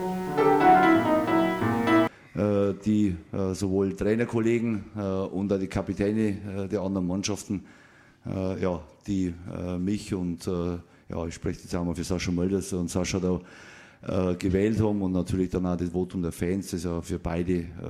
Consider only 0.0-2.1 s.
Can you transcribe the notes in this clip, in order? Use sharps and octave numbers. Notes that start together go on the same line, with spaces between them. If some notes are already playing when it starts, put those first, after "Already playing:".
Already playing: F#3
D3
G4 A4
F#3 E4 F#4
F4
E4
A#2
D#4
F#3 E4
A#2
E4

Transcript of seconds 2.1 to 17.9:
äh, die äh, sowohl Trainerkollegen äh, und auch die Kapitäne der anderen Mannschaften, ja, die mich und ja, ich spreche jetzt auch mal für Sascha Mölders und Sascha da gewählt haben und natürlich dann auch das Votum der Fans, das ja für beide,